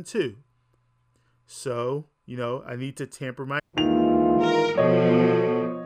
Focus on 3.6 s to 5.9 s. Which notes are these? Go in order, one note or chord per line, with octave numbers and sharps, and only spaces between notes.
D#2 D#3 E3 G#3 F4 F7
A#4
B2 F3 F#4 A4 C#5 D#5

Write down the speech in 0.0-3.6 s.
two. So, you know, I need to tamper my